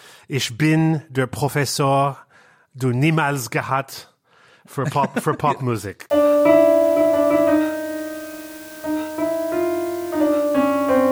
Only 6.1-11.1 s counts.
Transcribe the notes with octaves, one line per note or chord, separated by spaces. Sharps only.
D4
E4
E4
D4
E4
D#4
D#4
E4
F4
D#4
D4
C#4
C4